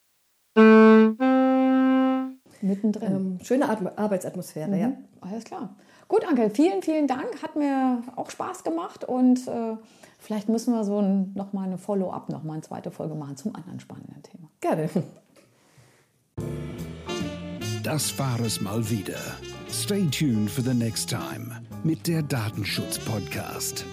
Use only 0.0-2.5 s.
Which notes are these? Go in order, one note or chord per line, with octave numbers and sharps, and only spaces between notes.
A3
C4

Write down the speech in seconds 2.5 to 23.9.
Mittendrin. Ähm, schöne At Arbeitsatmosphäre, mhm. ja. Alles klar. Gut, Anke, vielen, vielen Dank. Hat mir auch Spaß gemacht und äh, vielleicht müssen wir so ein, noch mal eine Follow-up, noch mal eine zweite Folge machen zum anderen spannenden Thema. Gerne. Das war es mal wieder. Stay tuned for the next time mit der Datenschutz Podcast.